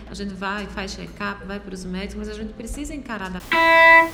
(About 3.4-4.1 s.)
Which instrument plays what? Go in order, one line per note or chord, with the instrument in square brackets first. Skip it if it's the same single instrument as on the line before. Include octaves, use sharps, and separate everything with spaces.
[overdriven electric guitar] E4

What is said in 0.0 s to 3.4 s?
A gente vai, faz check-up, vai para os médicos, mas a gente precisa encarar da